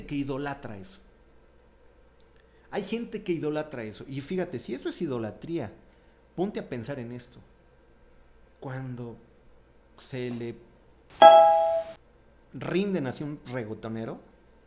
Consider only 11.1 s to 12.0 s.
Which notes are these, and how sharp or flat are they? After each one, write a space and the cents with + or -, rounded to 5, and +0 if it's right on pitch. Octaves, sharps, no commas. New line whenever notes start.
E5 +0 G#5 -15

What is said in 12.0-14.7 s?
rinden hacia un regotonero,